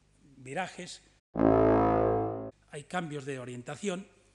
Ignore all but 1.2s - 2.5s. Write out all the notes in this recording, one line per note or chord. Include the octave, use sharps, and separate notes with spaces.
A1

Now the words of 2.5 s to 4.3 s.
hay cambios de orientación,